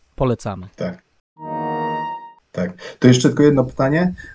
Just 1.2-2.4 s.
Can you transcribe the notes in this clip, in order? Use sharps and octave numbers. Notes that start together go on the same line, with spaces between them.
E2 D#3 F#3 A#3 D#4 A#5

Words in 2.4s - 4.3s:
tak. To jeszcze tylko jedno pytanie,